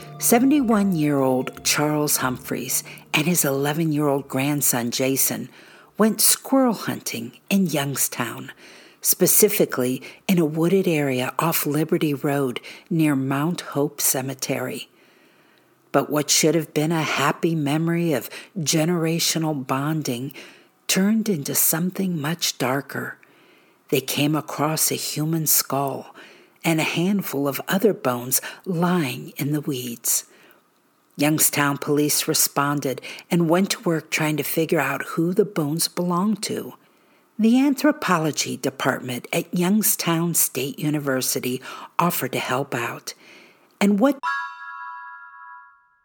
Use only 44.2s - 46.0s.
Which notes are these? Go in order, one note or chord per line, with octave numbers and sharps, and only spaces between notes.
B5 C#6 E6 F6 G#6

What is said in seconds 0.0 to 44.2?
71 year old Charles Humphreys and his 11 year old grandson Jason went squirrel hunting in Youngstown, specifically in a wooded area off Liberty Road near Mount Hope Cemetery. But what should have been a happy memory of generational bonding turned into something much darker. They came across a human skull and a handful of other bones lying in the weeds. Youngstown police responded and went to work trying to figure out who the bones belonged to. The anthropology department at Youngstown State University offered to help out, and what